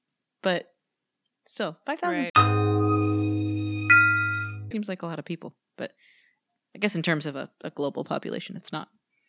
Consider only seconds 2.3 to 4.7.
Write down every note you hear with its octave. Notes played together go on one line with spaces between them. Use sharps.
G#2 B3 C4 D#6
F6 B6 D#7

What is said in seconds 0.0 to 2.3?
But still, 5,000 Right.